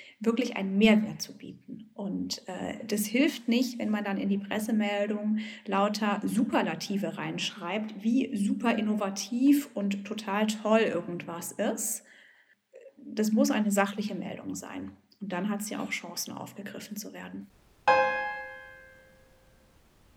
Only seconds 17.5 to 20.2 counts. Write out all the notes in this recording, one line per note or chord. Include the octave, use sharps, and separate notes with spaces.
C5 G#5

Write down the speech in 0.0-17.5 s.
wirklich einen Mehrwert zu bieten. Und äh, das hilft nicht, wenn man dann in die Pressemeldung lauter Superlative reinschreibt, wie super innovativ und total toll irgendwas ist. Das muss eine sachliche Meldung sein. Und dann hat ja auch Chancen, aufgegriffen zu werden.